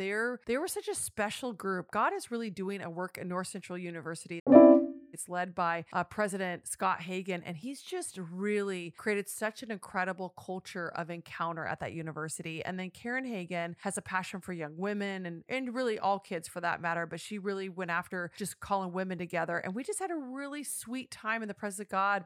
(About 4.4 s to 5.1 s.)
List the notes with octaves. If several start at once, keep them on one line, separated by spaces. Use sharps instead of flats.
C4 C#4 E4 D5